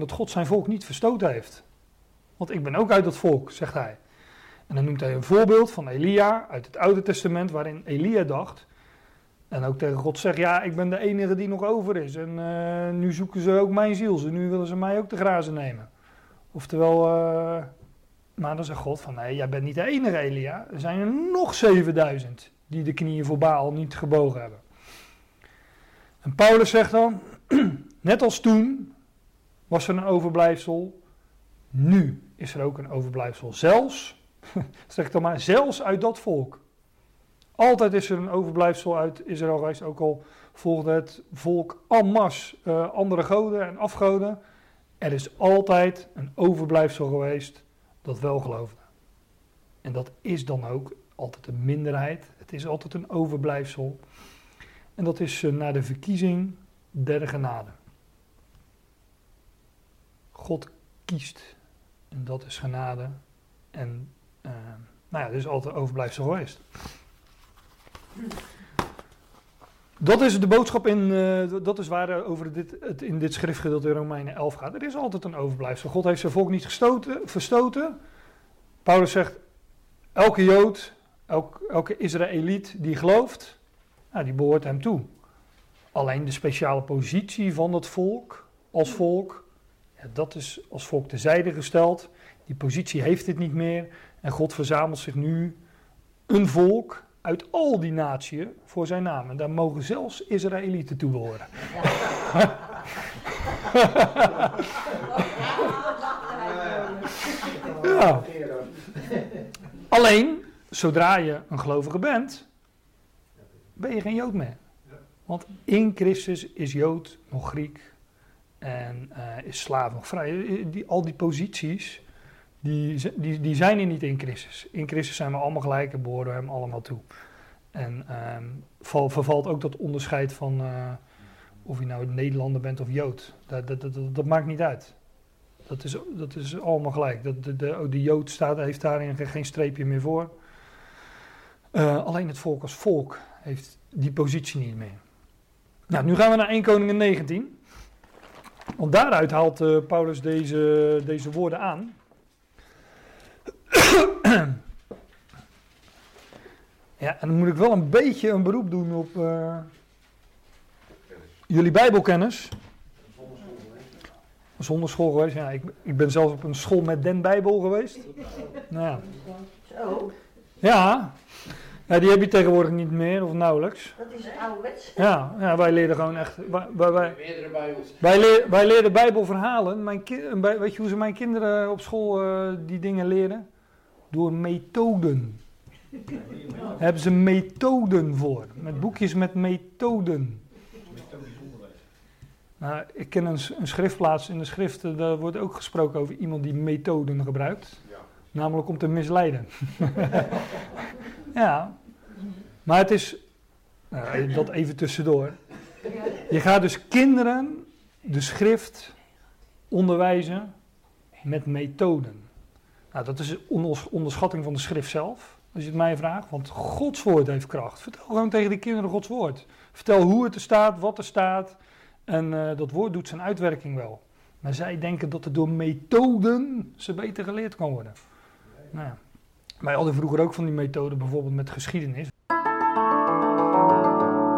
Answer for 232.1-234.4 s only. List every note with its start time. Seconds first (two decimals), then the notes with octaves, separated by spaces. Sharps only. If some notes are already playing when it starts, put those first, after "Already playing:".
232.30 E4
232.45 A4
232.61 A4
232.76 A3
232.91 D4
233.07 E3
233.22 A3
233.38 E3
233.53 F#3
233.69 A2
233.84 D4
234.00 A2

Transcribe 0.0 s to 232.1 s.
dat God zijn volk niet verstoten heeft. Want ik ben ook uit dat volk, zegt hij. En dan noemt hij een voorbeeld van Elia uit het Oude Testament, waarin Elia dacht. En ook tegen God zegt: Ja, ik ben de enige die nog over is. En uh, nu zoeken ze ook mijn ziel. Ze, nu willen ze mij ook te grazen nemen. Oftewel, maar dan zegt God: van nee, jij bent niet de enige Elia. Er zijn er nog 7000 die de knieën voor Baal niet gebogen hebben. En Paulus zegt dan: Net als toen was er een overblijfsel. Nu is er ook een overblijfsel. Zelfs zeg dan maar, zelfs uit dat volk. Altijd is er een overblijfsel uit Israël geweest, ook al volgde het volk en masse uh, andere goden en afgoden. Er is altijd een overblijfsel geweest dat wel geloofde. En dat is dan ook altijd een minderheid. Het is altijd een overblijfsel. En dat is uh, na de verkiezing der genade. God kiest. En dat is genade. En uh, nou ja, dus altijd overblijfsel geweest. Dat is de boodschap in, uh, dat is waar over dit, het in dit schriftgedeelte in Romeinen 11 gaat. Er is altijd een overblijfsel. God heeft zijn volk niet gestoten, verstoten. Paulus zegt, elke Jood, elk, elke Israëliet die gelooft, nou, die behoort hem toe. Alleen de speciale positie van het volk, als volk, ja, dat is als volk terzijde gesteld. Die positie heeft het niet meer. En God verzamelt zich nu een volk uit al die naties voor zijn naam. En daar mogen zelfs Israëlieten toe behoren. ja. Alleen, zodra je een gelovige bent, ben je geen Jood meer. Want in Christus is Jood nog Griek en uh, is slaaf nog vrij. Die, al die posities, die, die, die zijn er niet in Christus. In Christus zijn we allemaal gelijk en behoren hem allemaal toe. En um, val, vervalt ook dat onderscheid van uh, of je nou Nederlander bent of Jood. Dat, dat, dat, maakt niet uit. Dat is, dat is allemaal gelijk. Dat, de, de Jood staat, heeft daarin geen streepje meer voor. Uh, alleen het volk als volk heeft die positie niet meer. Nou, nu gaan we naar 1 Koningin 19. Want daaruit haalt uh, Paulus deze, deze woorden aan. ja, en dan moet ik wel een beetje een beroep doen op uh, jullie Bijbelkennis. Zonder school geweest, ja. Ik, ik ben zelfs op een school met den Bijbel geweest. Nou ja. Zo. Ja, ja, die heb je tegenwoordig niet meer, of nauwelijks. Dat is ouderwets. Ja, ja wij leerden gewoon echt. Wij, wij, wij, Meerdere bijbels. wij, leer, wij leerden Bijbelverhalen. Mijn ki- weet je hoe ze mijn kinderen op school uh, die dingen leren? Door methoden. Daar hebben ze methoden voor. Met boekjes met methoden. Nou, ik ken een, een schriftplaats in de schriften, daar wordt ook gesproken over iemand die methoden gebruikt. Ja. Namelijk om te misleiden. ja. Maar het is, nou, dat even tussendoor. Je gaat dus kinderen de schrift onderwijzen met methoden. Nou, dat is een onderschatting van de schrift zelf, als je het mij vraagt. Want Gods woord heeft kracht. Vertel gewoon tegen de kinderen Gods woord. Vertel hoe het er staat, wat er staat. En uh, dat woord doet zijn uitwerking wel. Maar zij denken dat er door methoden ze beter geleerd kan worden. Nou ja. Wij hadden vroeger ook van die methoden, bijvoorbeeld met geschiedenis.